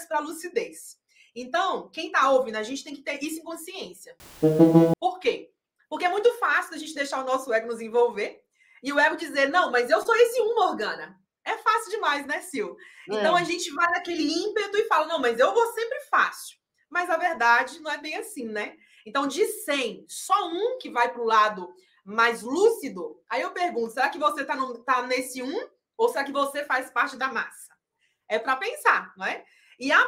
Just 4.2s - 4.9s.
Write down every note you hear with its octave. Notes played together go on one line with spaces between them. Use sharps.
D#3
E3
E3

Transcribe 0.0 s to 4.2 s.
para a lucidez. Então, quem está ouvindo, a gente tem que ter isso em consciência.